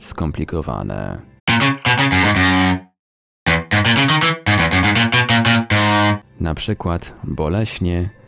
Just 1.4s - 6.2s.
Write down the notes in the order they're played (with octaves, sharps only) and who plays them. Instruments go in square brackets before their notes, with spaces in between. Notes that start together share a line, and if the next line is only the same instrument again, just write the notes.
[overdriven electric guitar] A#2
C#3
B2
C#3
F#2
G#2
F#2
E2
G#2
A#2
C#3
D#3
E3
G#2
E2
F#2
G#2
A#2
B2
A#2
A#2
G#2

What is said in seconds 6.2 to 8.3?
Na przykład boleśnie,